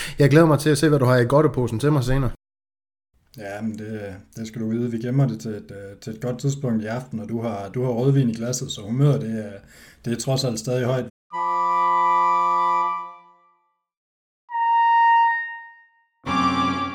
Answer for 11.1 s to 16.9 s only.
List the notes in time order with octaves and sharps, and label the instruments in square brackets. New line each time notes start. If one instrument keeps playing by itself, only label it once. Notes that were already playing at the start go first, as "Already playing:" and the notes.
[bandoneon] F3 B5 [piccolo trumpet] D6
[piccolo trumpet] A#5
[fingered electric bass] F#2 C3 [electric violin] C4 C#4 [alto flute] C#6 [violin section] D6